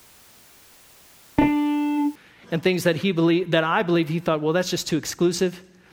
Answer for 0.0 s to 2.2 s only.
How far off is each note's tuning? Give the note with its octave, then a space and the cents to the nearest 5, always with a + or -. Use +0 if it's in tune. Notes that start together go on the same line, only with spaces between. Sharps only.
D4 +5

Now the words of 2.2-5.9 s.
and things that he believed that I believe he thought, well, that's just too exclusive.